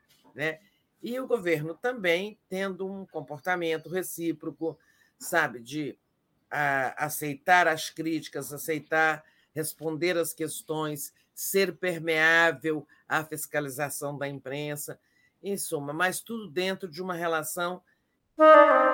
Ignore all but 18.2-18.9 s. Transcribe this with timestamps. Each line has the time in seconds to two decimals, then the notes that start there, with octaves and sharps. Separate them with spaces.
18.38 D#4
18.54 D4
18.67 D4
18.71 C4